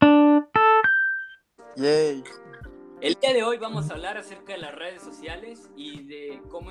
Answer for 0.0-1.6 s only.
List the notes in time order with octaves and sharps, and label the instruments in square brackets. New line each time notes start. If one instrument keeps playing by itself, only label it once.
[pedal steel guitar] D4
A4
G6